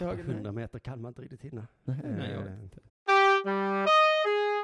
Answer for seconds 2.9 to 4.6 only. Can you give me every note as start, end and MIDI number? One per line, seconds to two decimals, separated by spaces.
3.08 3.37 67
3.45 3.82 55
3.86 4.24 75
4.25 4.61 68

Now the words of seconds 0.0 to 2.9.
höger? 100 meter kan man inte riktigt hinna. Nej, jag Eh, inte.